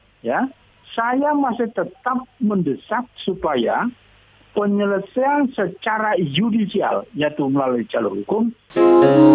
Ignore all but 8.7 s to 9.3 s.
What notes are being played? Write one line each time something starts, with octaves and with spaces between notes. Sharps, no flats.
G#3 C4 F4
C#3
D#4